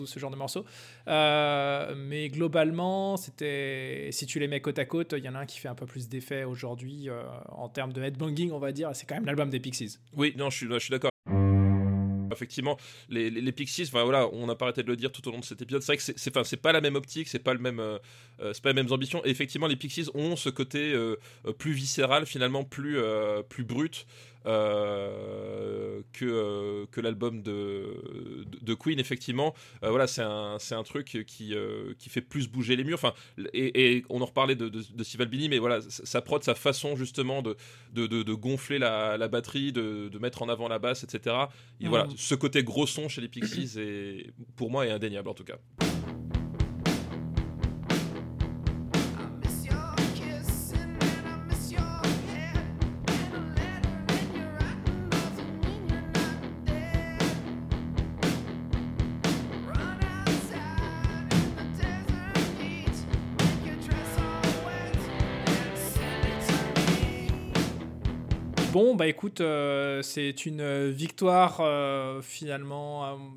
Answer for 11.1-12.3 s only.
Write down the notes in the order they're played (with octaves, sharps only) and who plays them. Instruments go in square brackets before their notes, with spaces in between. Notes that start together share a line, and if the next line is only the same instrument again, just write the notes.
[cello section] G2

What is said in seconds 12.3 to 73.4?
Effectivement, les, Pixies, voilà, on n'a pas arrêté de le dire tout au long de cet épisode. C'est vrai que c'est, pas la même optique, c'est pas le même, euh, euh, c'est pas les mêmes ambitions. Effectivement, les Pixies ont ce côté euh, plus viscéral, finalement plus, plus brut. Euh, que, euh, que l'album de, de, de Queen effectivement. Euh, voilà c'est un, un truc qui, qui fait plus bouger les murs. Enfin et, et on en reparlait de, de, de Steve Albini mais voilà sa prod sa façon justement de, de, gonfler la, la batterie de, de mettre en avant la basse etc et voilà ce côté gros son chez les Pixies est pour moi est indéniable en tout cas Bon, bah écoute, euh, c'est une euh, victoire euh, finalement, euh,